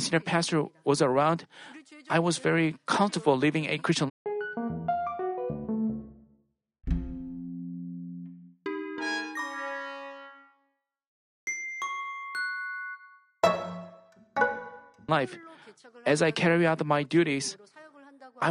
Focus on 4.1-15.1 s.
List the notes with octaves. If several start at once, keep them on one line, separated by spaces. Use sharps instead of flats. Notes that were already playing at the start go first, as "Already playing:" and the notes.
G#4
F#6
A#3
E2
F5
D6
F#4
B4
D2
A3
C#2
F3 C4
D#4 G4
A3 D#4 A#4 G#5
C#4 B5 D6 A#6
C7
C#6
F#6
F2 D#4 C#5 E5
C#4 B4